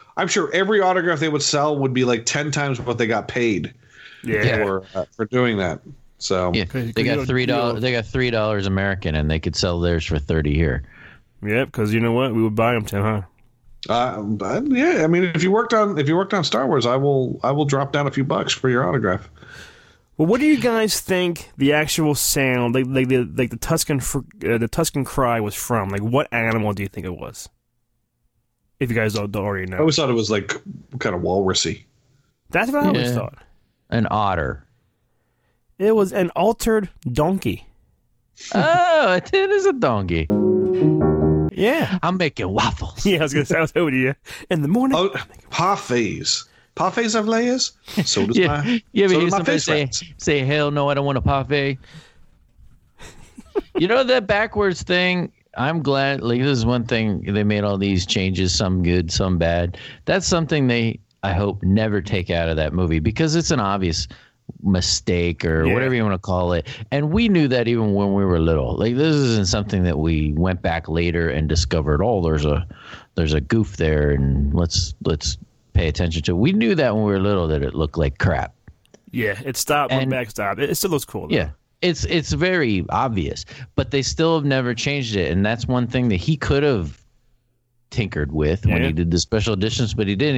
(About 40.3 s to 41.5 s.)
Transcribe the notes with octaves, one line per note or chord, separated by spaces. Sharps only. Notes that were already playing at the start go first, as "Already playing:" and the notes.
Already playing: G#2 F#3
F#3
F#3
D#3
D#2
D#2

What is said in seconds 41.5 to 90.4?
Yeah, I'm making waffles. yeah. I was gonna say I was hoping you in the morning. Oh, parfaits. Parfaits have layers. So does Yeah, my yeah, but so hear somebody say, rats. say, hell no, I don't want a parfait. you know that backwards thing? I'm glad. Like this is one thing they made all these changes, some good, some bad. That's something they, I hope, never take out of that movie because it's an obvious mistake or Yeah. whatever you want to call it. And we knew that even when we were little. Like this isn't something that we went back later and discovered. Oh, there's a there's a goof there, and let's let's pay attention to. it. We knew that when we were little that it looked like crap. Yeah, it stopped. Went And- back, stopped. It, it still looks cool. Though. Yeah. It's it's very obvious, but they still have never changed it, and that's one thing that he could have tinkered with when Yeah. he did the special editions, but he didn't.